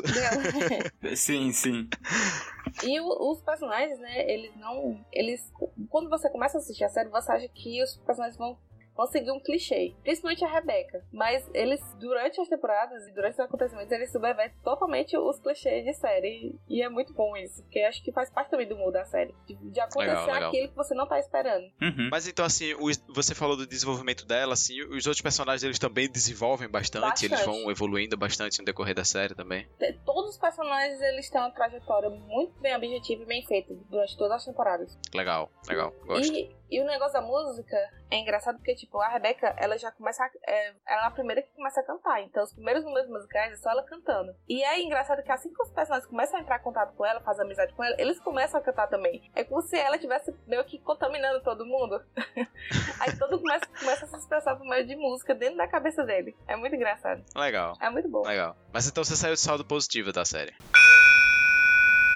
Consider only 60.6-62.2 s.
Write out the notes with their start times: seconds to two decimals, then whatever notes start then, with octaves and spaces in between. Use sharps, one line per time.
60.74 F#6 D7 D#7